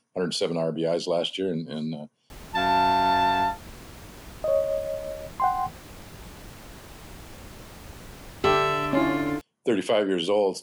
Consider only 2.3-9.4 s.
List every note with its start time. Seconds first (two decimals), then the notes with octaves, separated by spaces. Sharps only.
2.54 F#2 F5 A5
4.44 C#5 D#5
5.40 F#5 G5 C6
8.44 D3 G4 E5
8.93 C#4 E4 F4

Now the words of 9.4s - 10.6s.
35 years old.